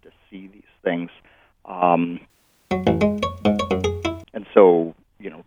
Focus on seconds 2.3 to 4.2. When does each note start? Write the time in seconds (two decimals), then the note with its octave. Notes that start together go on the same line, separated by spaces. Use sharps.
2.71 F#3
2.87 A1
3.01 G#3
3.23 C#5
3.45 G#2
3.59 C#5
3.71 F#2
3.84 G#4
4.05 E4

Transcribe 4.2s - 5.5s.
and so you know,